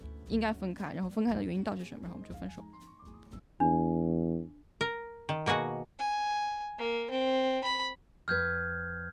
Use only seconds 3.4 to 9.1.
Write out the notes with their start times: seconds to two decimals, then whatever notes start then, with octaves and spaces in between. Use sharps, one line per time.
3.60 E2 D4
4.81 A#4
5.29 D#3
5.46 B2 A#3 F#4 G#4 F#5
5.99 G#5
6.78 A#3
7.10 C4
7.64 B5
8.28 F2 B4 F6 G6 G#6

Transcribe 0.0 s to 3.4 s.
应该分开，然后分开的原因到底是什么，然后我们就分手了。